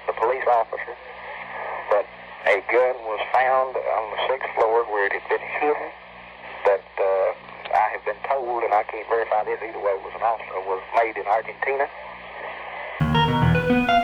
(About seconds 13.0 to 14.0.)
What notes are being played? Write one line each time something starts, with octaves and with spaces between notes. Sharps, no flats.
D#2
A#4
B2
E2
B4
B3
F5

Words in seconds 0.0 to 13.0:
the police officer, but a gun was found on the sixth floor where it had been hidden that uh, I have been told, and I can't verify this either way, was an officer was made in Argentina.